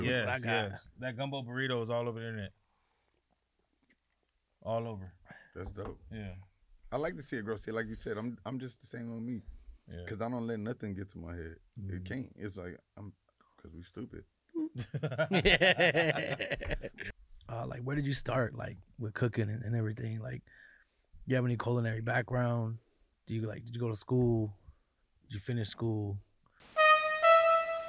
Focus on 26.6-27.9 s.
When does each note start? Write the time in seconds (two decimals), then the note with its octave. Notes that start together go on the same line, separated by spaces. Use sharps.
26.78 D#5
27.23 E5